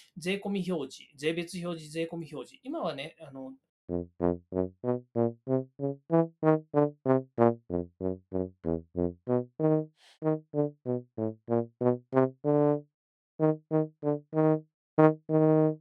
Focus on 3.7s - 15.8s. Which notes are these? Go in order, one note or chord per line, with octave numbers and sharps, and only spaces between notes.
F2
F2
F#2
B2
A#2
C3
C#3
E3
D#3
D3
C3
A#2
F2
F#2
F#2
E2
F2
B2
D#3
D#3
D3
B2
A2
A#2
B2
C3
D3
D#3
D#3
D3
D#3
D#3
D#3